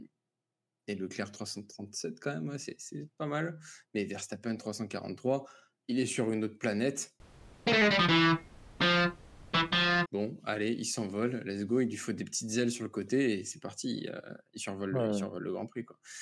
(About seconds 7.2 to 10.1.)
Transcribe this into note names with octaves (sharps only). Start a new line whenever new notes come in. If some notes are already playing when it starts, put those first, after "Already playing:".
A#3
A3
G#3
G3
F3
E3
F3
E3
F3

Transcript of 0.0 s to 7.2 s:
et Leclerc 337 quand même, ouais, c'est pas mal. Mais Verstappen 343, il est sur une autre planète.